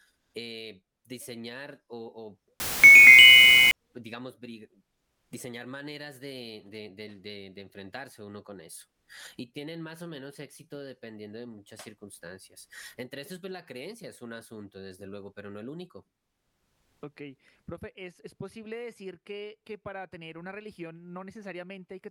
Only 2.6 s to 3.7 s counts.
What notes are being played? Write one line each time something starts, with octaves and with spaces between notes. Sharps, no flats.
C#7
D#7
C7
F#7